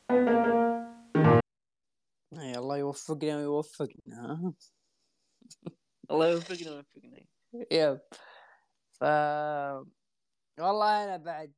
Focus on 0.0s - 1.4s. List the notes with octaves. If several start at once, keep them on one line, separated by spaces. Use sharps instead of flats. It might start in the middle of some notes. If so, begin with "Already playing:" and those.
B3
A#3
A#3
D#3
A#2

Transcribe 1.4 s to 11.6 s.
أي الله يوفقنا ويوفقنا؟ الله يوفقنا ويوفقنا. يب. ف والله أنا بعد